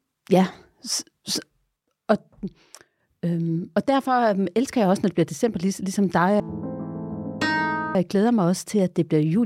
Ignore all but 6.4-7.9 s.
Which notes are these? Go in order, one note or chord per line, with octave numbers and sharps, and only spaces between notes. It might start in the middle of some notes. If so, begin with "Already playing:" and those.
Already playing: E3 A3
G#2
C4
E3
A3
G#2
C4
E3 D#4
A3